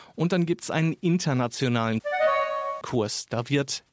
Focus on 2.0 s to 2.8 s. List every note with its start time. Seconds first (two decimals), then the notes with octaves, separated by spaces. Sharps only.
2.05 D5
2.13 F#5
2.20 D#5
2.27 C#5